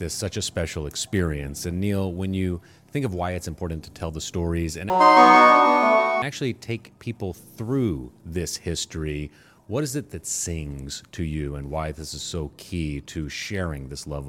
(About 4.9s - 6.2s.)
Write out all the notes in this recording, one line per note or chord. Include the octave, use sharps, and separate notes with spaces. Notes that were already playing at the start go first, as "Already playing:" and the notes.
Already playing: F#3
D#4 C6
B3 C#6
F#4 C#6
D4
B3
A3
F#4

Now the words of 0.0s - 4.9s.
this such a special experience. And Neil, when you think of why it's important to tell the stories and